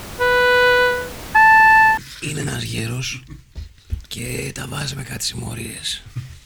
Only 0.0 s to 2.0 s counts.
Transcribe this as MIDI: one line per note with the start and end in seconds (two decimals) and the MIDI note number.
0.21 1.09 71
1.35 1.93 81